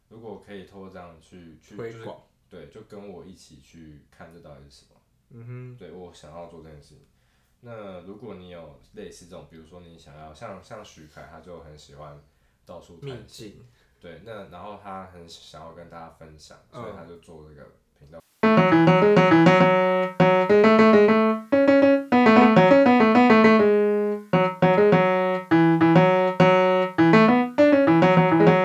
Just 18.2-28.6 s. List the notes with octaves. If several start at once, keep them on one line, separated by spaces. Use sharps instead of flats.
A3
F#3
E3
F#3
G#3
F#3
E3
F#3
F#3
F#3
G#3
A3
A3
G#3
A3
C#4
C#4
C#4
B3
A3
B3
A3
F#3
C#4
B3
A3
B3
A3
A3
G#3
F#3
F#3
G#3
F#3
E3
E3
F#3
F#3
E3
A3
B3
D4
C#4
E3
F#3
F#3
E3
G#3
F#3